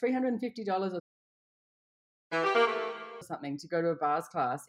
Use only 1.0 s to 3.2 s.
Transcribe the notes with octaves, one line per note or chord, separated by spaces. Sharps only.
E3
G4
A#3
A3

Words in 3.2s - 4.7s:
something to go to a bars class,